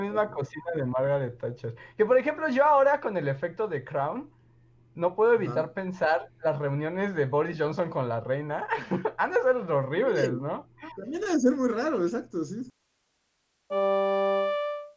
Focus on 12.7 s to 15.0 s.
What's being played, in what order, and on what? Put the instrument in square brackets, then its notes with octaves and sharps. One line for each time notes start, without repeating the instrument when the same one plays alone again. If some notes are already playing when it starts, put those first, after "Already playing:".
[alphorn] G3 [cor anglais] D5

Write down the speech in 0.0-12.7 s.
misma cocina de Margaret Thatcher. Que por ejemplo, yo ahora con el efecto de Crown, no puedo evitar Ajá. pensar las reuniones de Boris Johnson con la reina. Han de ser horribles, ¿no? También debe ser muy raro, exacto. Sí, es